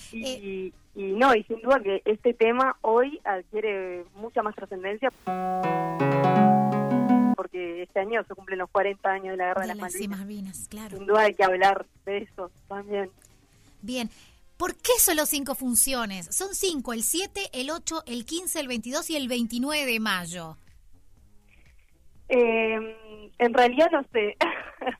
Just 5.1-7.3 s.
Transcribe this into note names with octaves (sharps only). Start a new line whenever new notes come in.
F#3
E3
C#3
E3
F#3
G#3
G#3
B3
B3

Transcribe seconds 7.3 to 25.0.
porque este año se cumplen los 40 años de la Guerra de, las, Malvinas. claro. Sin duda hay que hablar de eso también. Bien. ¿Por qué solo cinco funciones? Son cinco, el 7, el 8, el 15, el 22 y el 29 de mayo. Eh, en realidad no sé,